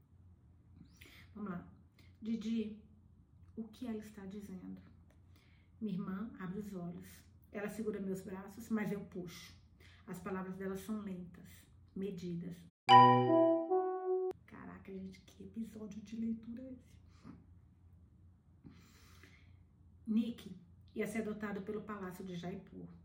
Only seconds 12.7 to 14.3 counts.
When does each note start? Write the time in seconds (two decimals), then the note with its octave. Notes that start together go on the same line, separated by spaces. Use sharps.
12.89 B2 G5 B5 A#6
13.28 E4
13.71 F#4